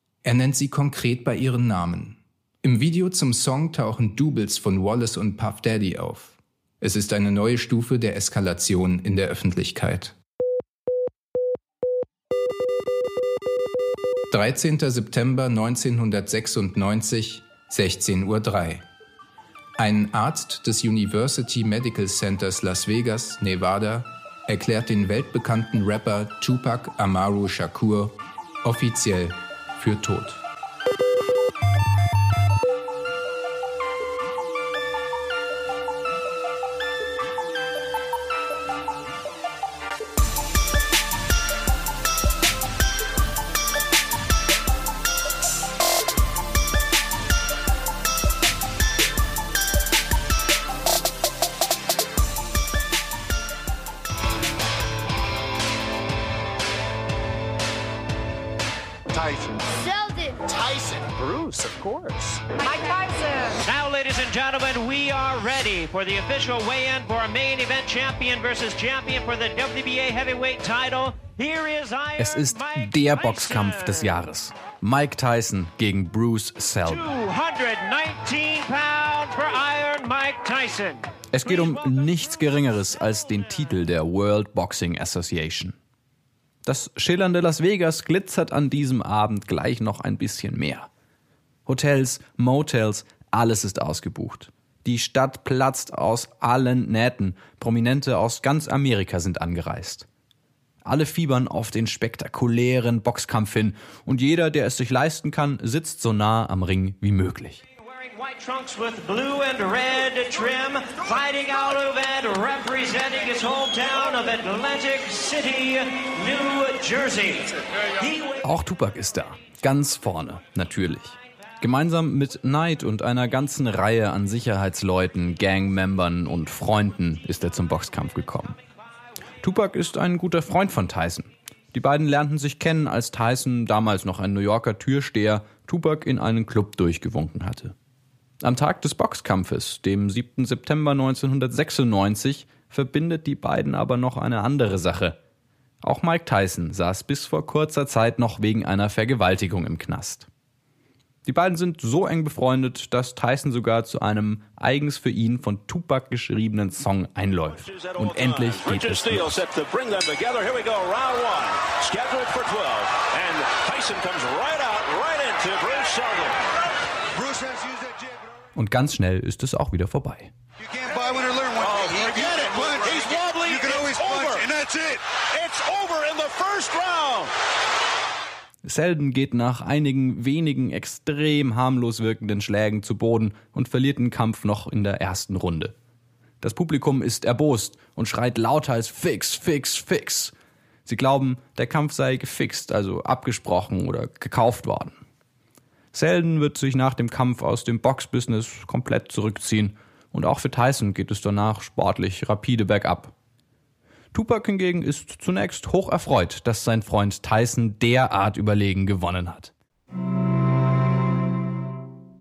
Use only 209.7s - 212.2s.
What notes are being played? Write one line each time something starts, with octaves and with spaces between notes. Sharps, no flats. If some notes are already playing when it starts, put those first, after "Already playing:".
C3 F#3 C4 E4